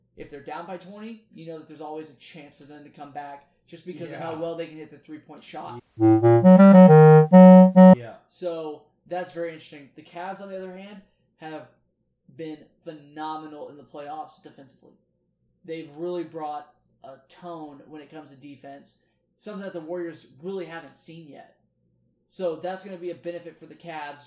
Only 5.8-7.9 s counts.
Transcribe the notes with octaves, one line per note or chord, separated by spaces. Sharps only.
A2
A#2
F#3
G3
F#3
D#3
F#3
F#3